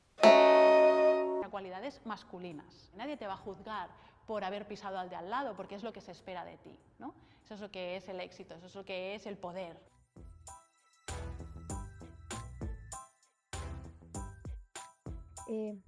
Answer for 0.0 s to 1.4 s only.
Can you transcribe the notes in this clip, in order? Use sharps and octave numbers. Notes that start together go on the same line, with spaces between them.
A3 C#4 F#4 D#5 A#5